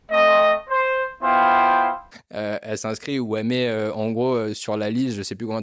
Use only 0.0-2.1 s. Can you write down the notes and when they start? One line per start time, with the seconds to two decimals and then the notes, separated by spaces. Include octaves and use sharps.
0.11 A3 C4 D#5
0.69 C5
1.23 B3 E4 F4 C5 F5 G5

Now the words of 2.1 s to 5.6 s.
Euh, elle s'inscrit ou elle met en gros sur la liste je sais plus comment